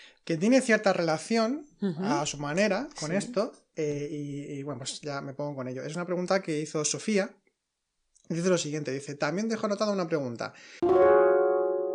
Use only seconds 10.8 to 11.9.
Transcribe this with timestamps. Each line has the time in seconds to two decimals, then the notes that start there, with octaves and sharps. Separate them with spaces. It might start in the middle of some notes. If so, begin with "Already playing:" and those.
10.83 F4
10.89 F#4
10.95 C#5
11.02 G#4